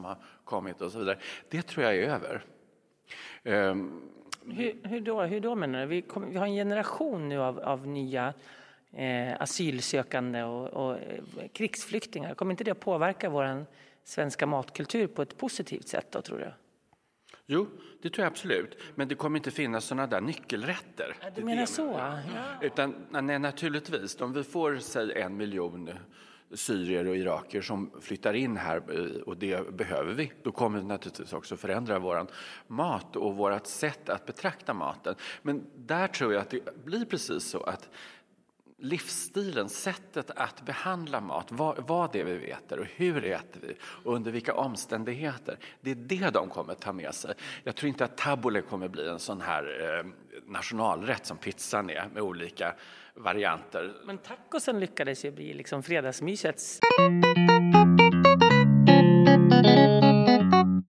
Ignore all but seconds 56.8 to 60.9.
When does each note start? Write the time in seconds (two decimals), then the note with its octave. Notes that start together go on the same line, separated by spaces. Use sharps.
56.83 A#4
56.91 B4
56.98 F3 C#5
57.23 B4
57.36 F3
57.49 A#4
57.74 F2 G#4
57.99 A#4
58.12 F2
58.25 C#5
58.41 A#4
58.50 C#2 B4
58.88 F3 C#4
59.26 C#2 C#4
59.51 B3
59.64 G#3 B3
59.77 C#4
60.02 G#3 C#4
60.27 B3
60.40 F#2
60.53 F#4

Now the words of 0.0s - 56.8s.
har kommit och så vidare. Det tror jag är över. Ehm, hur, hur, då, hur då menar du? Vi, kom, vi har en generation nu av, av nya eh, asylsökande och, och eh, krigsflyktingar. Kommer inte det att påverka vår svenska matkultur på ett positivt sätt då, tror du? Jo, det tror jag absolut. Men det kommer inte finnas sådana där nyckelrätter. Ja, du menar så? Ja. Utan, nej, naturligtvis, om vi får, säg en miljon syrier och iraker som flyttar in här eh, och det behöver vi. Då kommer det naturligtvis också förändra vår mat och vårt sätt att betrakta maten. Men där tror jag att det blir precis så att livsstilen, sättet att behandla mat, vad, vad det är vi äter och hur äter vi och under vilka omständigheter. Det är det de kommer ta med sig. Jag tror inte att tabbouleh kommer bli en sån här eh, nationalrätt som pizzan är med olika varianter. Men tacosen lyckades ju bli liksom fredagsmysets